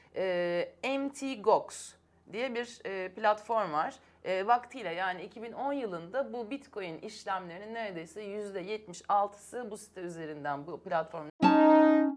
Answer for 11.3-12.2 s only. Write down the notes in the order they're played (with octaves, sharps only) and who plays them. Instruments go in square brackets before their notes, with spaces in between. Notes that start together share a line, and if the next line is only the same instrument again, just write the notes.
[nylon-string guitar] C#4 A5 [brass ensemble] D#4